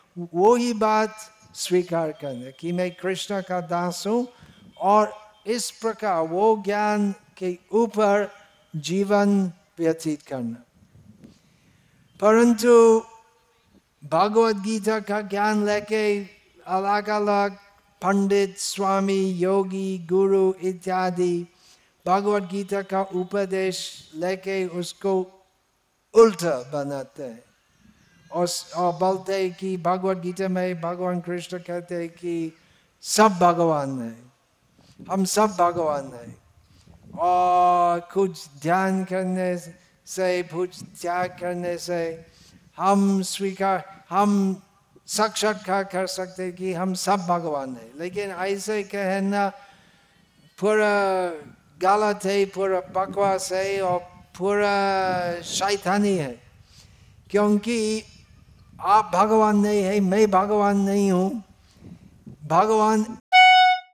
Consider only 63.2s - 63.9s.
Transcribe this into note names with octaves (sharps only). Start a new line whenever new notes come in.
F#5